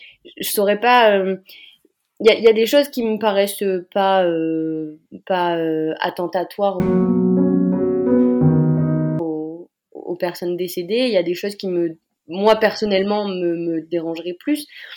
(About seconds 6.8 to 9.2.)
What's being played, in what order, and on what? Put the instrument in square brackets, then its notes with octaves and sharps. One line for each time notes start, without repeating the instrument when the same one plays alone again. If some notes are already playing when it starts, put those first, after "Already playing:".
Already playing: [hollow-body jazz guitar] F#3 [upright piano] A#3
[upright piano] B2
C#4
F#3
B3
D#3
D#4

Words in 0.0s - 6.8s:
je saurais pas euh, il y a, y a, des choses qui me paraissent pas euh, pas euh, attentatoires